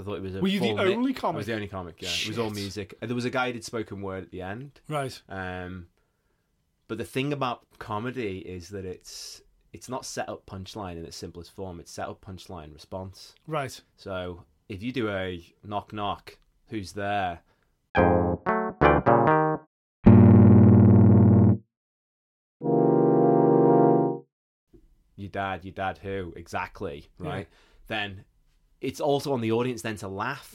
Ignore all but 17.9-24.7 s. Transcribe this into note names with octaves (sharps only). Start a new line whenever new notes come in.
F2 G#2 G5 G#5
F#3 A3
D2 E3 A3 F4 D5 G5
A#2 C#3 G3
D#3 G4
G2 A#2
C#3 E3 A#3 F4 G4 A#4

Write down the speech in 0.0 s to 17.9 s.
I thought it was. A Were you the only comic? I was the only comic. Yeah, Shit. it was all music. There was a guy who did spoken word at the end. Right. Um, but the thing about comedy is that it's it's not set up punchline in its simplest form. It's set up punchline response. Right. So if you do a knock knock, who's there?